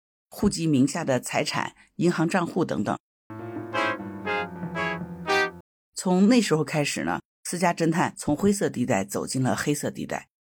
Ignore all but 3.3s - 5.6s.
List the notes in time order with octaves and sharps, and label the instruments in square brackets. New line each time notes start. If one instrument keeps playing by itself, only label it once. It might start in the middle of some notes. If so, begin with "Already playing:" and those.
Already playing: [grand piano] A2
A#2
A2
[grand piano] G#2 [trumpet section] C#4 E4 G#4 C5
[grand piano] G2
[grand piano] F#2 [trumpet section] D#4 G#4 C5 F5
[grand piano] F2
F2
E2
[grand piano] F2 [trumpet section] E4 G#4 C#5
[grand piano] E2
[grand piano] F2 [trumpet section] B3 D#4 G4